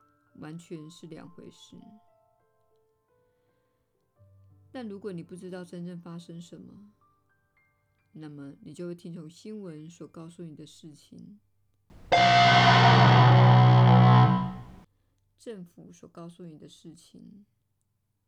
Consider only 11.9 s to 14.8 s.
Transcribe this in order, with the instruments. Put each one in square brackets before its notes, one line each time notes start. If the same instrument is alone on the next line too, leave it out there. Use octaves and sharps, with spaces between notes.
[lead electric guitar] B1 F5